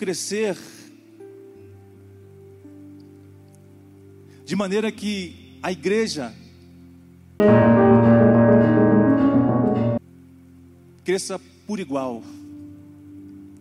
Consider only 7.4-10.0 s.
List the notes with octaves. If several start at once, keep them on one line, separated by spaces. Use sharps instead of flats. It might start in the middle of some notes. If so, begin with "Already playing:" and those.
Already playing: G#3
A#2
A#2
G4
A#2
A#2
G#3
A#2
G#3
D#3
G#3
G#3
C#4
C#4
B2
B2
G#3
A#2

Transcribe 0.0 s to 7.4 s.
crescer de maneira que a igreja